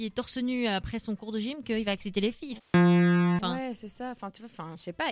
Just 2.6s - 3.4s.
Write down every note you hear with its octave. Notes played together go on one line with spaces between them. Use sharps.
F3